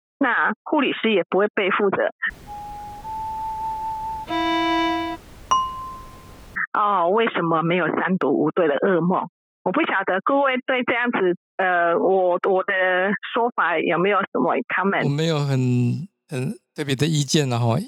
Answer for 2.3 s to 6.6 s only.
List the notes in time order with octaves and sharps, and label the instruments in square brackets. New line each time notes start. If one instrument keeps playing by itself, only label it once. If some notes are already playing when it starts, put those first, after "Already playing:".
[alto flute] G#5
A5
[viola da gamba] E4 [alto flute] F5
[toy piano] C6